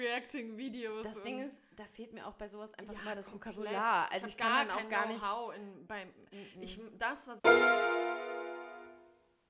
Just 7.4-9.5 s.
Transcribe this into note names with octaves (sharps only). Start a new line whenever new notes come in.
B3 F4 G#4 A#4 E5 F5